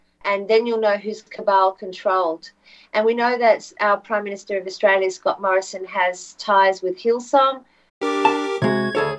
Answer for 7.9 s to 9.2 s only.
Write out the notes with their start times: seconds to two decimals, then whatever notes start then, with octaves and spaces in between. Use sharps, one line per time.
8.02 D4 G4 A#4 D6
8.25 A5
8.62 C3 G#3 F#4 G#6
8.95 D2 G#4 A4 C#5